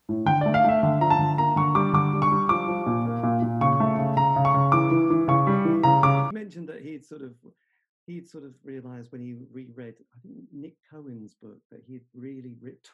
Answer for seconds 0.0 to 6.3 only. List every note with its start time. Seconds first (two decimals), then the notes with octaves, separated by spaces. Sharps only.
0.09 A2
0.26 D3 G5
0.41 A3 D5
0.54 F5
0.64 A3 E5
0.83 D3 E5
1.01 F3 A#5
1.10 A5
1.19 D3
1.38 A#3 A#5
1.56 D3 C#6
1.75 G3 D6
1.93 D3 D6
2.13 G3
2.22 C#6
2.32 G3
2.49 F3 D6
2.68 F3
2.86 A#2
3.05 A#3
3.23 A#2
3.42 A#2
3.61 C#3 C#6
3.80 A3
3.98 C#3
4.17 C#3 A#5
4.36 C#3
4.45 C#6
4.54 C#3
4.72 E3 D6
4.91 E3
5.10 E3
5.28 C#3 C#6
5.47 G3
5.65 E3
5.83 C#3 A#5
6.03 C#3 D6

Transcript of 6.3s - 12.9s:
mentioned that he'd sort of he'd sort of realized when he reread, I think Nick Cohn's book, that he'd really ripped